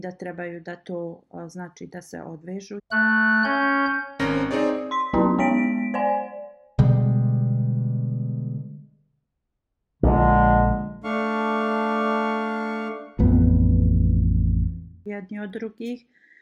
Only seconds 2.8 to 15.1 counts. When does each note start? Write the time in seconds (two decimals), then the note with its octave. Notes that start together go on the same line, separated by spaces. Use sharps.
2.91 A3 F#6
3.44 C#4 G6
4.19 G#1 C4 C#4 A#4 A#6
4.51 C4 D#4 G#4 C#5 D5
4.91 C6 B6
5.13 F#3 B3 C#4 D4 E4 G4
5.38 G#3 B3 C#5 B6 D7
5.94 C5 D5 G#5
6.79 B2 D3 G3 G#3
10.03 A#1 A#2 D3 G#3
11.04 A3 D4 F5 C#6
13.19 A1 F2 B3